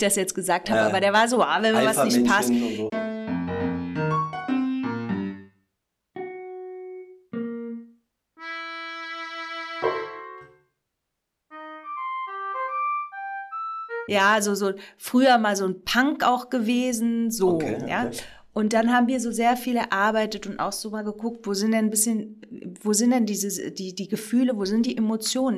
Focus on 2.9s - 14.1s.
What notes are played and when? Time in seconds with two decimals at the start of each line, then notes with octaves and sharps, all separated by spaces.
2.92 A3
3.27 F2
3.47 F#1
3.60 F2
3.95 D#3
4.11 C#6
4.33 F#5
4.48 C4
4.83 A#2
5.09 G2
6.16 F#4
7.33 A#3
8.39 E4
9.82 F#4 A4 C5
11.51 D#4
11.84 D6
11.97 C6
12.27 G4
12.54 C5
12.68 D6
13.12 G5
13.52 E6
13.89 A#4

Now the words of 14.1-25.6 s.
Ja, so so früher mal so ein Punk auch gewesen, so, Okay, ja. okay. Und dann haben wir so sehr viel erarbeitet und auch so mal geguckt, wo sind denn ein bisschen, wo sind denn diese, die, die Gefühle, wo sind die Emotionen?